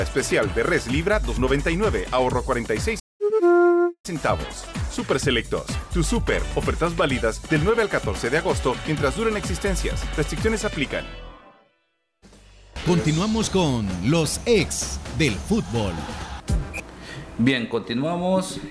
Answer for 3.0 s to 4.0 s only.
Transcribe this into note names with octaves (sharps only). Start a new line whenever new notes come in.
G#4
A4
F4